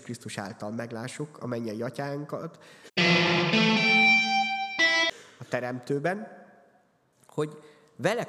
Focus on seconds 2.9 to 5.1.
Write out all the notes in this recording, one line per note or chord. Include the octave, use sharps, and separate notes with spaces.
E3 F3
A3
G5
E4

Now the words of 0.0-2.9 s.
Krisztus által meglássuk a mennyei atyánkat